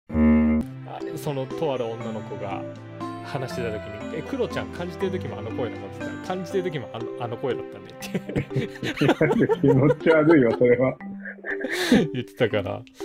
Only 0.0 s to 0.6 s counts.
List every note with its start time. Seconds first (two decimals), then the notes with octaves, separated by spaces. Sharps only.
0.11 D#2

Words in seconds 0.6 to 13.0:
あそのとある女の子が話してた時に「えクロちゃん感じてる時もあの声なの?」って言ったら「感じてる時もあのあの声だったね」って気持ち悪いよ、それは。言ってたから